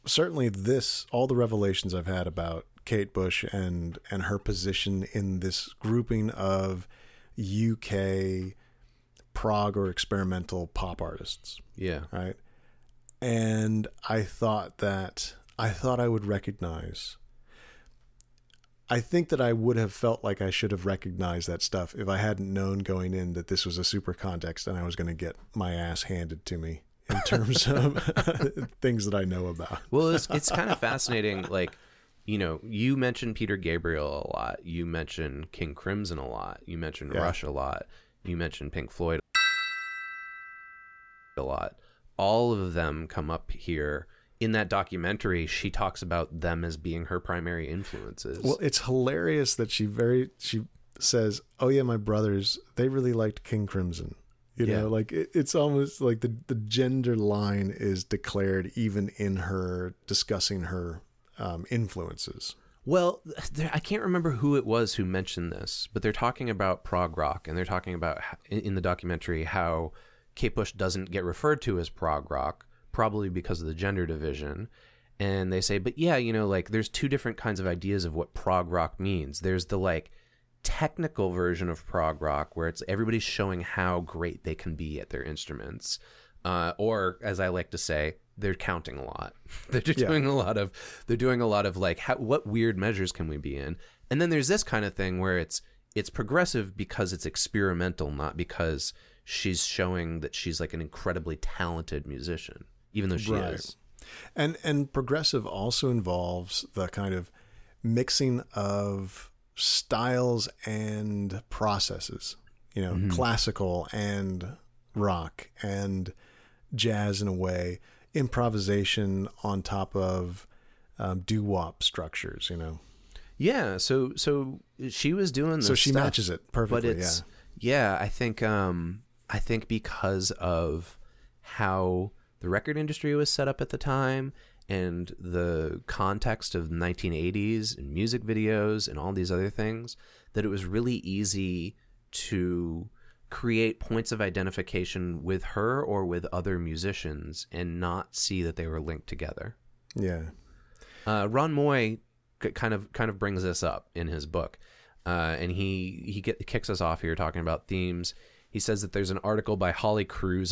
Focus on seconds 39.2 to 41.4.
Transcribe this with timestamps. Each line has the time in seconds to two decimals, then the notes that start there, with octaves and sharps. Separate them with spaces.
39.35 E6 G6 B6 E7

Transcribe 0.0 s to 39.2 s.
certainly this all the revelations I've had about Kate Bush and and her position in this grouping of UK prog or experimental pop artists, yeah right? And I thought that I thought I would recognize I think that I would have felt like I should have recognized that stuff if I hadn't known going in that this was a super context and I was going to get my ass handed to me in terms of things that I know about. Well, it's it's kind of fascinating. Like, you know, you mentioned Peter Gabriel a lot. You mentioned King Crimson a lot. You mentioned Yeah. Rush a lot. You mentioned Pink Floyd